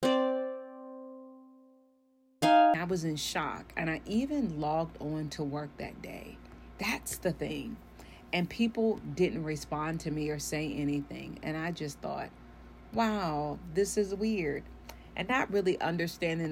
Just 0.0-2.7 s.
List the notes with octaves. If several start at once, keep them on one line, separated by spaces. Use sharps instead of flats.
C4 D5
D#4 F5 G#5